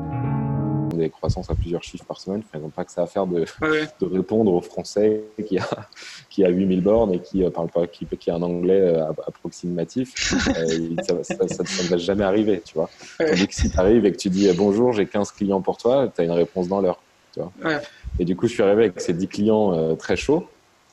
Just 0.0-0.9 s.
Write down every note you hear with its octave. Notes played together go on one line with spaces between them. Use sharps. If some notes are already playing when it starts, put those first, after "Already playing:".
Already playing: D#2 C#4
B2
C#3 A3
G#2